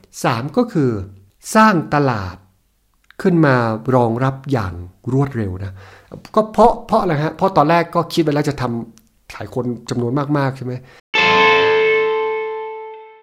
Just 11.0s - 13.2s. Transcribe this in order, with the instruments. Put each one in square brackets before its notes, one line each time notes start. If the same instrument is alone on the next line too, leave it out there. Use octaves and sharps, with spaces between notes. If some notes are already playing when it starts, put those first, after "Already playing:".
[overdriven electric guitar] A4 C5